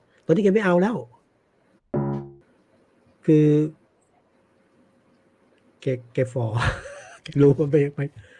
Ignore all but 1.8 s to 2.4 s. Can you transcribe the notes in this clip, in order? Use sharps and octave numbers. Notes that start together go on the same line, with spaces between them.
C#2 C#3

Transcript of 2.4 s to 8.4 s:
คือแกแกฟอแกรู้ว่าไปไป